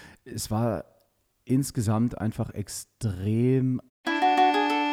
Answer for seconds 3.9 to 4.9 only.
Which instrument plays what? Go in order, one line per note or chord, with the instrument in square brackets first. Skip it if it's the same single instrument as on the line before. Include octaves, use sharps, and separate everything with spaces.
[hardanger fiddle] D4 [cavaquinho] E4
[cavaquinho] F#4
F#4
G#4
A4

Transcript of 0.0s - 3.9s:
Es war insgesamt einfach extrem